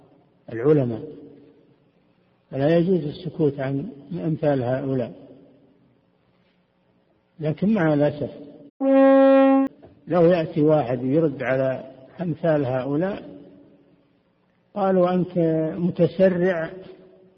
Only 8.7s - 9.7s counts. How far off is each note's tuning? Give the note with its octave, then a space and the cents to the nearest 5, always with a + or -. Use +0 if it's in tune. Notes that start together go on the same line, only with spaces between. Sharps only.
C#4 -45